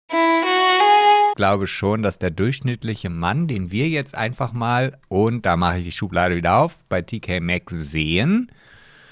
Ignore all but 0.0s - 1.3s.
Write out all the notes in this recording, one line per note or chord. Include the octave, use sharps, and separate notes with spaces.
E4
F#4
G#4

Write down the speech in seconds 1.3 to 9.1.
glaube schon, dass der durchschnittliche Mann, den wir jetzt einfach mal, und da mache ich die Schublade wieder auf, bei TK Maxx sehen,